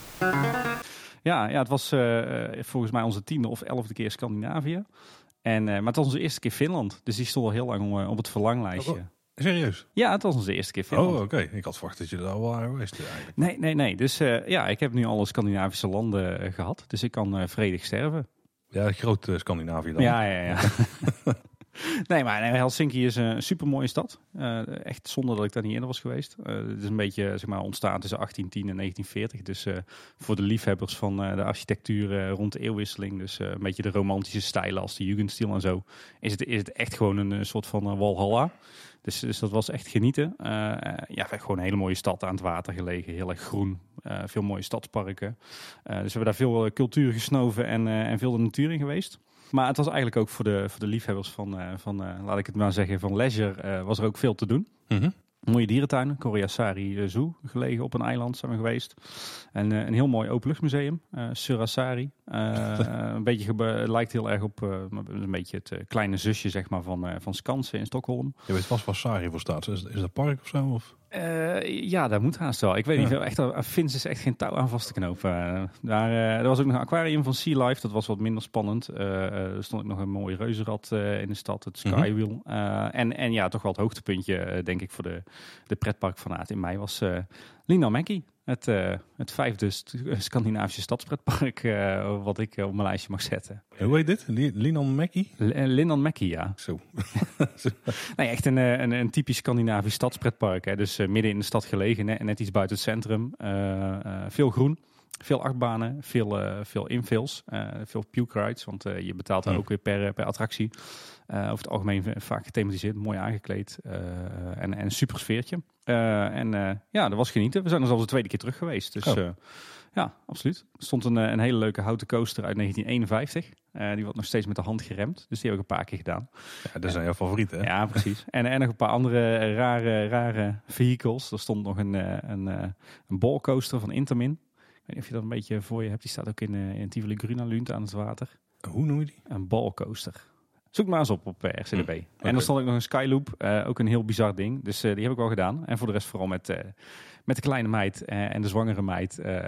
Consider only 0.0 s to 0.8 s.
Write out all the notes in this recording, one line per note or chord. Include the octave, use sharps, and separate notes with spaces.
F#3
C#3
A#3
B3
A#3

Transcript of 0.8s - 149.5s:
Ja, ja, het was volgens mij onze tiende of elfde keer Scandinavië. En, maar het was onze eerste keer Finland, dus die stond al heel lang op het verlanglijstje. Oh, serieus? Ja, het was onze eerste keer Finland. Oh, oké. Ik had verwacht dat je er al waren geweest eigenlijk. Nee, nee, nee. Dus ja, ik heb nu alle Scandinavische landen eh, gehad, dus ik kan vredig sterven. Ja, groot Scandinavië dan. Ja, ja, ja. Nee, maar Helsinki is een super mooie stad. Uh, echt zonder dat ik daar niet in was geweest. Uh, het is een beetje zeg maar, ontstaan tussen 1810 en 1940. Dus uh, voor de liefhebbers van de architectuur rond de eeuwwisseling. Dus een beetje de romantische stijlen als de Jugendstil en zo. Is het, is het echt gewoon een soort van Walhalla. Dus, dus dat was echt genieten. ja, gewoon een hele mooie stad aan het water gelegen. Heel erg groen. veel mooie stadsparken. dus we hebben daar veel cultuur gesnoven en, en veel de natuur in geweest. Maar het was eigenlijk ook voor de, voor de liefhebbers van, uh, van uh, laat ik het maar zeggen, van leisure, uh, was er ook veel te doen. -hmm. Mooie dierentuin, Koryasari Zoo, gelegen op een eiland zijn we geweest. En een heel mooi openluchtmuseum, Surasari. Een beetje lijkt heel erg op een beetje het kleine zusje zeg maar, van, van Skansen in Stockholm. Je weet vast waar Sari voor staat. Is, is dat park of zo? Of? Uh, ja, dat moet haast wel. Ik weet niet, echt, Fins is echt geen touw aan vast te knopen. Uh, daar, er was ook nog een aquarium van Sea Life, dat was wat minder spannend. er stond ook nog een mooi reuzenrad in de stad, het Skywheel. Mm -hmm. en, en ja, toch wel het hoogtepuntje, denk ik, voor de, de pretparkfanaat in mei was Lina Mackie. Het, uh, het vijfde Scandinavische stadspretpark uh, wat ik op mijn lijstje mag zetten. Hoe heet dit? Linan Mackie? Linan Mackie, ja. Zo. nee, echt een, een, een typisch Scandinavisch stadspretpark. Hè. Dus midden in de stad gelegen, net, net iets buiten het centrum. veel groen. Veel achtbanen, veel, uh, veel infills, uh, veel puke rides, want uh, je betaalt daar ook weer per, per attractie. over het algemeen vaak gethematiseerd, mooi aangekleed en, en een super sfeertje. en ja, dat was genieten. We zijn er zelfs de tweede keer terug geweest. Dus oh. ja, absoluut. Er stond een, een hele leuke houten coaster uit 1951. die wordt nog steeds met de hand geremd. Dus die heb ik een paar keer gedaan. Ja, dat zijn jouw favorieten. Hè? Ja, precies. en, en nog een paar andere rare, rare vehicles. Er stond nog een, een, een ballcoaster van Intermin. Ik weet niet of je dat een beetje voor je hebt. Die staat ook in, uh, in Tivoli Gruna Lund aan het water. Hoe noem je die? Een balcoaster. Zoek maar eens op op uh, RCDB. Mm, okay. En dan stond ook nog een Skyloop. Uh, ook een heel bizar ding. Dus die heb ik wel gedaan. En voor de rest vooral met, met de kleine meid en de zwangere meid.